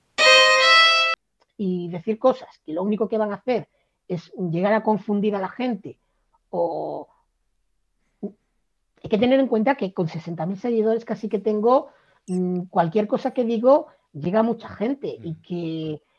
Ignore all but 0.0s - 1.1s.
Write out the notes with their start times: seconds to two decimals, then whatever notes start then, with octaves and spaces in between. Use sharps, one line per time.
0.18 C5 D#5
0.61 E5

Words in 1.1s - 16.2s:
Y decir cosas que lo único que van a hacer es llegar a confundir a la gente o... Hay que tener en cuenta que con 60.000 seguidores casi que tengo mmm, cualquier cosa que digo llega a mucha gente y que